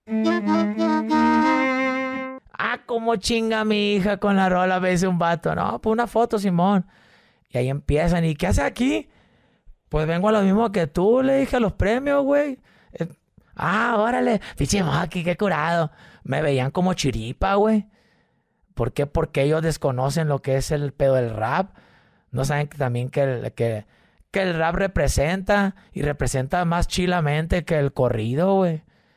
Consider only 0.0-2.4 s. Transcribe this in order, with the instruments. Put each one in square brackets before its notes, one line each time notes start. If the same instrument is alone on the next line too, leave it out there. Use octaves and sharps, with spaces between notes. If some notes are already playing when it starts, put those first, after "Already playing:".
[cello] A3
[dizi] E4
F4
[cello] G#3 [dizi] D#4
[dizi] E4
[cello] A3 [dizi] E4
[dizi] D#4
[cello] A#3 [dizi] D#4
[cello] C4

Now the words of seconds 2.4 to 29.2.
Ah, cómo chinga mi hija con la rola, ve un vato. No, pues una foto, Simón. Y ahí empiezan. ¿Y qué hace aquí? Pues vengo a lo mismo que tú, le dije a los premios, güey. Eh, Ah, órale, pinche aquí, qué curado. Me veían como chiripa, güey. ¿Por qué? Porque ellos desconocen lo que es el pedo del rap. No saben también que el, que el rap representa y representa más chilamente que el corrido, güey.